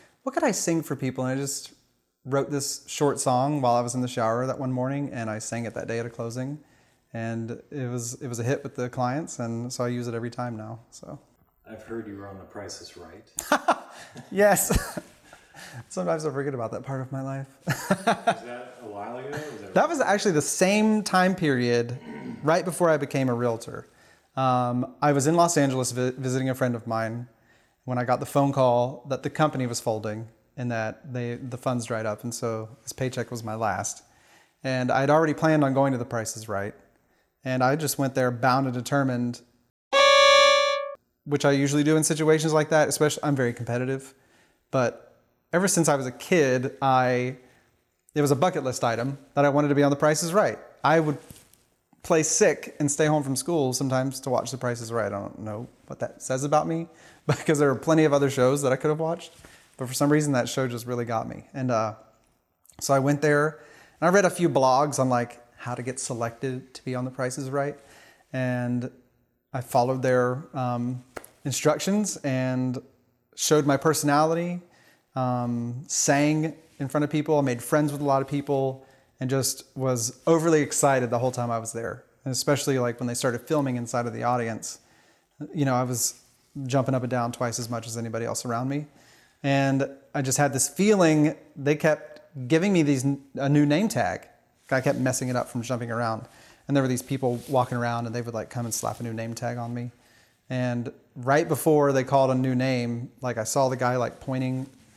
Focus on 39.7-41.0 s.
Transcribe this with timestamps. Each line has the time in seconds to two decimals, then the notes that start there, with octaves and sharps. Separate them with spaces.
39.93 C#5 D5